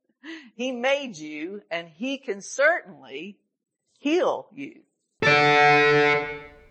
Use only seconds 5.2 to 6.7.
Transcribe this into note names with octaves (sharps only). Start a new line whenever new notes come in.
A4 D5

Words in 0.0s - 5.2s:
he made you and he can certainly heal you